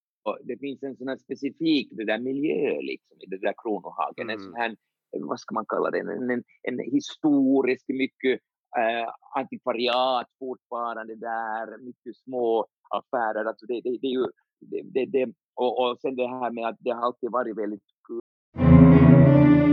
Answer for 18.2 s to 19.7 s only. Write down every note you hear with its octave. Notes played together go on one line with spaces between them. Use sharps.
E2 C#3 E3 C4
C#4
D4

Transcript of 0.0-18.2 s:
och det finns en sån här specifik det där miljö liksom, i det där Kronohagen, en Mm. sån här, vad ska man kalla det, en, en, en historisk, mycket eh, antikvariat fortfarande där, mycket små affärer. Alltså det, det, det är ju, det, det, det, och, och sen det här med att det har alltid varit väldigt